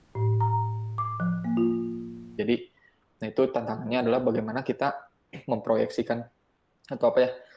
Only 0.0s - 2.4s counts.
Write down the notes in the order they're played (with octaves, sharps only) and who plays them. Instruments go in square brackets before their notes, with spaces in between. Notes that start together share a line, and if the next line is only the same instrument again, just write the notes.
[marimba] A2
A#5
D6
F3
A#3
F4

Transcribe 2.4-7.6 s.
Jadi nah itu tantangannya adalah bagaimana kita memproyeksikan atau apa ya